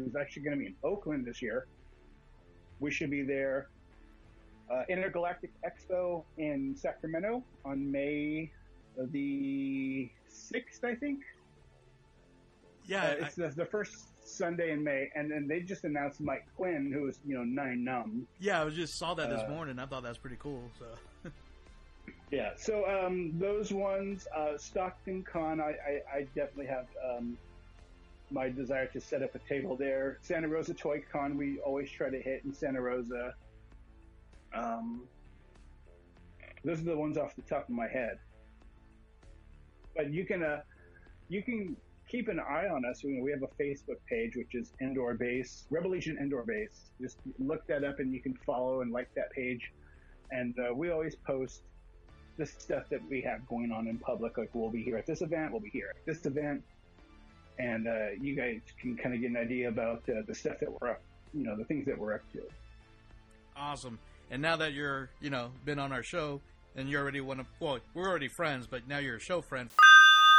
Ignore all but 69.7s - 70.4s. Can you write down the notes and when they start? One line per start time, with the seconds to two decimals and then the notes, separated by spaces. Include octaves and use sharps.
69.79 D#6 G6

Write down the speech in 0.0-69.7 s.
is actually going to be in Oakland this year. We should be there. Uh, Intergalactic Expo in Sacramento on May the 6th, I think. Yeah, Uh, it's the, the first Sunday in May, and then they just announced Mike Quinn, who is you know Nien Nunb. Yeah, I just saw that this Uh, morning. I thought that was pretty cool. So Yeah, so um, those ones, uh, Stockton Con, I, I, I definitely have um, my desire to set up a table there. Santa Rosa Toy Con, we always try to hit in Santa Rosa. Um, those are the ones off the top of my head. But you can uh, you can keep an eye on us. We have a Facebook page which is Endor Base Rebel Legion Endor Base. Just look that up and you can follow and like that page. And uh, we always post the stuff that we have going on in public. Like we'll be here at this event, we'll be here at this event, and uh, you guys can kind of get an idea about uh, the stuff that we're up, you know, the things that we're up to. awesome. And now that you're you know been on our show and you're already one of well we're already friends, but now you're a show friend